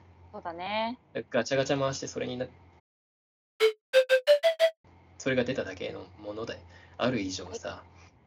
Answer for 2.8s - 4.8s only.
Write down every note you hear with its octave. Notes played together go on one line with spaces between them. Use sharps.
A4
C5
C5
D5
E5
E5